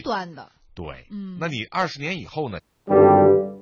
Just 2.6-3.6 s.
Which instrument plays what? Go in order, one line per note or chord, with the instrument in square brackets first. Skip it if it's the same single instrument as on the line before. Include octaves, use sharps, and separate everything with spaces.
[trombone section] G#1 G2 D3 G3